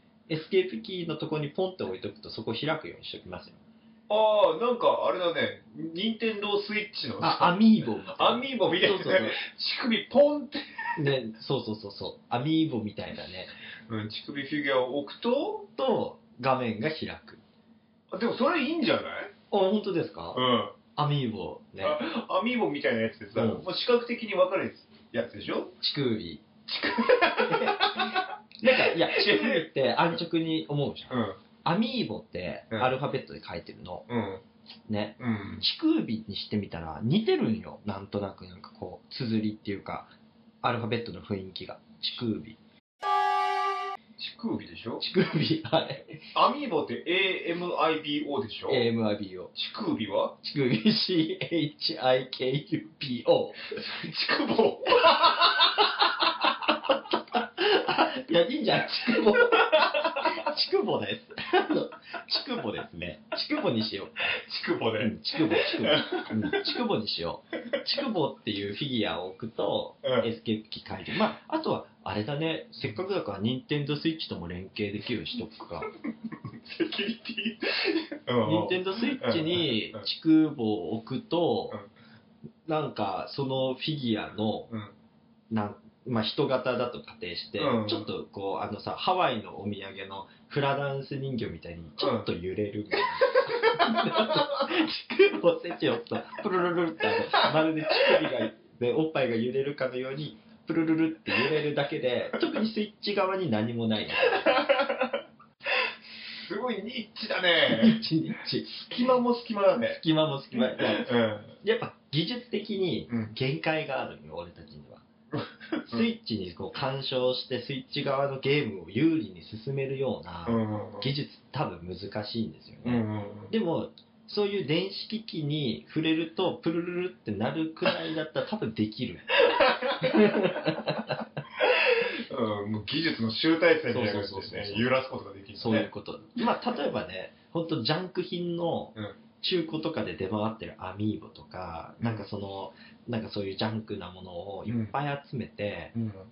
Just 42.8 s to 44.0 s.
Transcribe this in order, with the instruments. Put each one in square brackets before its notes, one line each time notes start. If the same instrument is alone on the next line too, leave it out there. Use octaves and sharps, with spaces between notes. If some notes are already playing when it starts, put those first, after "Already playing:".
[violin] G4 F#5 [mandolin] G#5 [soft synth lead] D6